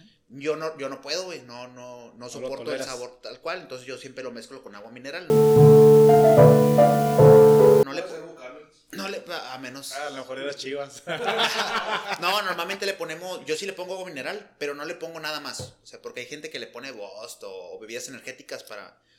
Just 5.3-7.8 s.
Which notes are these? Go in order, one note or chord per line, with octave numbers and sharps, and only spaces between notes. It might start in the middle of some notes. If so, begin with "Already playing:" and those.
Already playing: D3 A3 A4
D3 A3
F5
E5
D3 A3 B4 D5
D5 F5
D3 A3 A4 C5
G#4 B4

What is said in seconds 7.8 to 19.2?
No le, no le, a menos. Ah, a lo mejor eras chivas. No, normalmente le ponemos, yo sí le pongo agua mineral, pero no le pongo nada más. O sea, porque hay gente que le pone Bost o, o bebidas energéticas para.